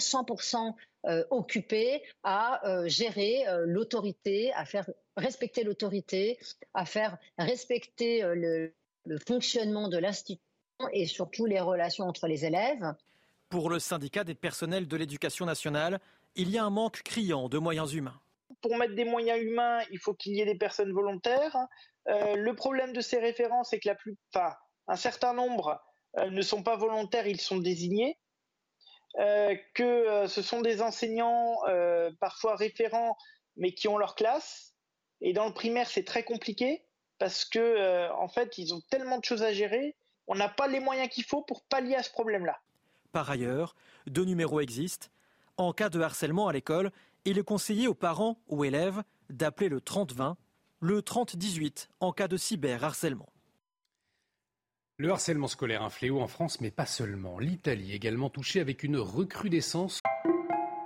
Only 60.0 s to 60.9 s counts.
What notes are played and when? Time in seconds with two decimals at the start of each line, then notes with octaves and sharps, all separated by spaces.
60.05 E5 G5 C6 C7
60.25 E4 F4
60.50 F5 G#5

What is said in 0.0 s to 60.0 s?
100% euh, occupée à euh, gérer l'autorité, à faire respecter l'autorité, à faire respecter le, fonctionnement de l'institution et surtout les relations entre les élèves. Pour le syndicat des personnels de l'éducation nationale, il y a un manque criant de moyens humains. Pour mettre des moyens humains, il faut qu'il y ait des personnes volontaires. Euh, le problème de ces référents, c'est que la plupart, un certain nombre euh, ne sont pas volontaires, ils sont désignés. Euh, que ce sont des enseignants parfois référents, mais qui ont leur classe. Et dans le primaire, c'est très compliqué parce que en fait, ils ont tellement de choses à gérer. On n'a pas les moyens qu'il faut pour pallier à ce problème-là. Par ailleurs, deux numéros existent en cas de harcèlement à l'école, il est conseillé aux parents ou élèves d'appeler le 30-20, le 30-18 en cas de cyberharcèlement. Le harcèlement scolaire, un fléau en France, mais pas seulement. L'Italie également touchée avec une recrudescence